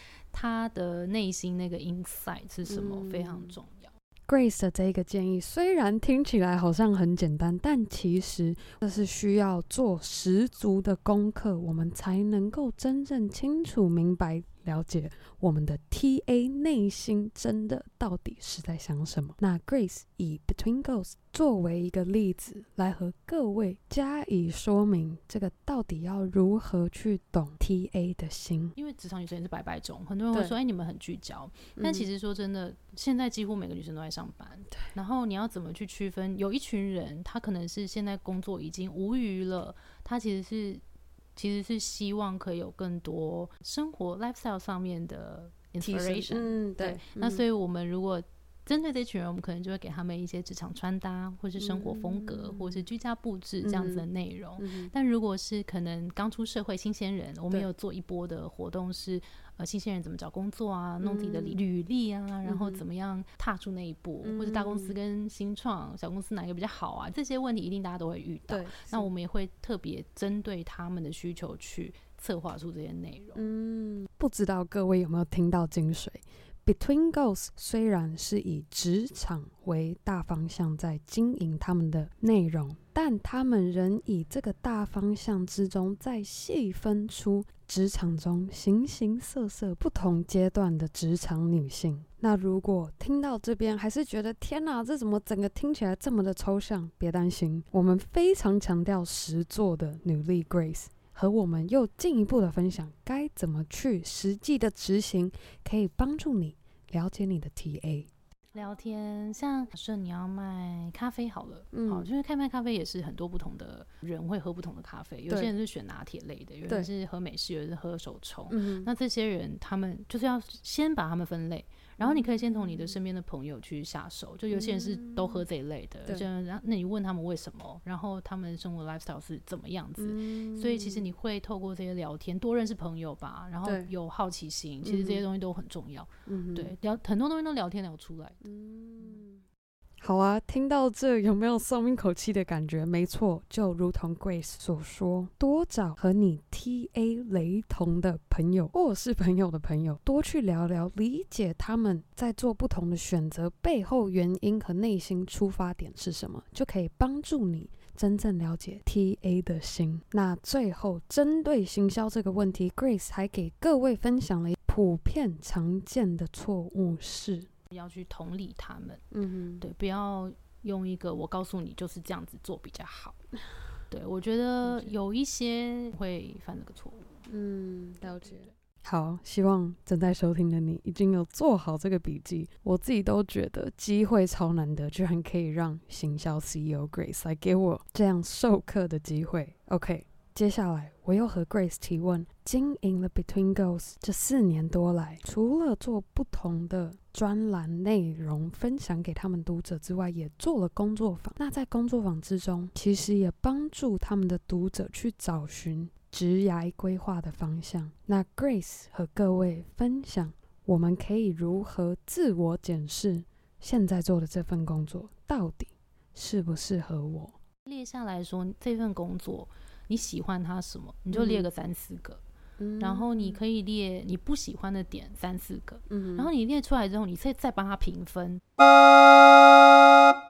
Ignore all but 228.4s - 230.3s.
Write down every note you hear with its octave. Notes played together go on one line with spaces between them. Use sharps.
C#4 F5 D#6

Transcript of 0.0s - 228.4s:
他的内心那个 insight 是什么，嗯，非常重要。Grace 的这个建议虽然听起来好像很简单，但其实这是需要做十足的功课，我们才能够真正清楚明白。了解 我们的 TA 内心真的到底是在想什么？那 Grace 以 Between Girls 作为一个例子来和各位加以说明，这个到底要如何去懂 TA 的心？因为职场女生也是百百种，很多人会说：“哎，你们很聚焦。”但其实说真的，现在几乎每个女生都在上班。对。然后你要怎么去区分？有一群人，他可能是现在工作已经无余了，他其实是。其实是希望可以有更多生活 lifestyle 上面的 inspiration，嗯，对。对，那所以我们如果针对这群人，我们可能就会给他们一些职场穿搭，或是生活风格，嗯、或是居家布置这样子的内容。嗯、但如果是可能刚出社会新鲜人，我们有做一波的活动是。呃，新鲜人怎么找工作啊？弄自己的履历啊、嗯，然后怎么样踏出那一步？嗯、或者大公司跟新创小公司哪个比较好啊？这些问题一定大家都会遇到。那我们也会特别针对他们的需求去策划出这些内容。嗯，不知道各位有没有听到精髓？Between Girls 虽然是以职场为大方向在经营他们的内容，但他们仍以这个大方向之中再细分出职场中形形色色、不同阶段的职场女性。那如果听到这边还是觉得天哪，这怎么整个听起来这么的抽象？别担心，我们非常强调实作的努力 Grace 和我们又进一步的分享，该怎么去实际的执行，可以帮助你 了解你的 TA。聊天，像假设你要卖咖啡好了，嗯，好，就是开卖咖啡也是很多不同的人会喝不同的咖啡，有些人是选拿铁类的，有人是喝美式，有人是喝手冲，嗯，那这些人他们就是要先把他们分类。然后你可以先从你的身边的朋友去下手，就有些人是都喝这一类的，就然后那你问他们为什么，然后他们生活 lifestyle 是怎么样子，所以其实你会透过这些聊天多认识朋友吧，然后有好奇心，其实这些东西都很重要，对，聊很多东西都聊天聊出来的。好啊，听到这有没有松一口气的感觉？没错，就如同 Grace 所说，多找和你 TA 雷同的朋友，或是朋友的朋友，多去聊聊，理解他们在做不同的选择背后原因和内心出发点是什么，就可以帮助你真正了解 TA 的心。那最后，针对行销这个问题，Grace 还给各位分享了普遍常见的错误是。要去同理他们，嗯哼，对，不要用一个我告诉你就是这样子做比较好。对，我觉得有一些会犯这个错误。嗯，了解。好，希望正在收听的你已经有做好这个笔记。我自己都觉得机会超难得，居然可以让行销 CEO Grace 来给我这样授课的机会。OK。接下来，我又和 Grace 提问：经营了 Between Girls 这四年多来，除了做不同的专栏内容分享给他们读者之外，也做了工作坊。那在工作坊之中，其实也帮助他们的读者去找寻职涯规划的方向。那 Grace 和各位分享，我们可以如何自我检视现在做的这份工作到底适不适合我？列下来说，这份工作。你喜欢他什么，你就列个三四个，嗯，然后你可以列你不喜欢的点三四个，嗯，然后你列出来之后，你可以再帮他评分。